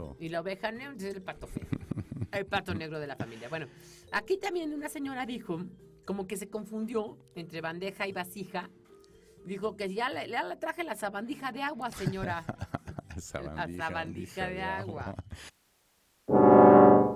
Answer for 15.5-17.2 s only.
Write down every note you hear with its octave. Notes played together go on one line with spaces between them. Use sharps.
D2 G#2 B2 G3 G#3 C#4